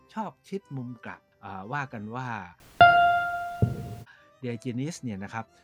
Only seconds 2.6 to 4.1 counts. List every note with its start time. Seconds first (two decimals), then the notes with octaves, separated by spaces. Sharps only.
2.81 F5